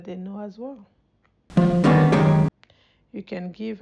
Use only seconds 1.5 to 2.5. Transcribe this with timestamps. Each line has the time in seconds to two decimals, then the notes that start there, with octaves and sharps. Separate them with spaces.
1.57 F3
1.84 D3 D#3 G3 A#3 B3 C#4
2.12 C#2 F#2 D#3 G#3 G4 C#5